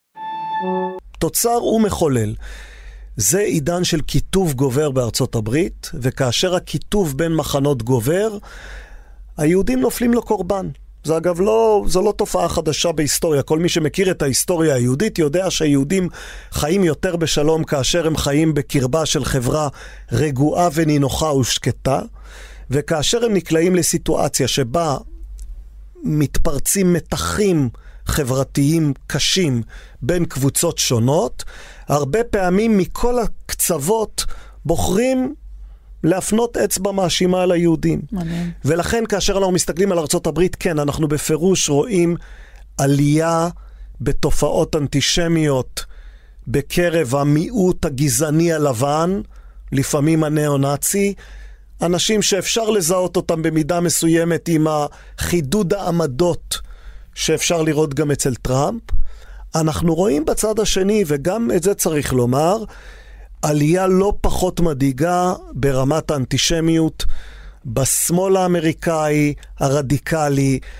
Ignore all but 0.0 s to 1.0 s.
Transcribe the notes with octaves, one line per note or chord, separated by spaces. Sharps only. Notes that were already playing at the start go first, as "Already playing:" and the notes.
A5
F#3